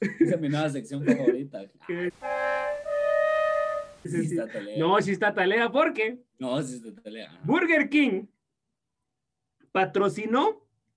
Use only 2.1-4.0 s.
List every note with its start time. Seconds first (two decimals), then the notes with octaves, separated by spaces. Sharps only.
2.22 C4 D5 G#5
2.87 D5 D#5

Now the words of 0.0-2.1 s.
Esa es mi nueva sección favorita. Ah,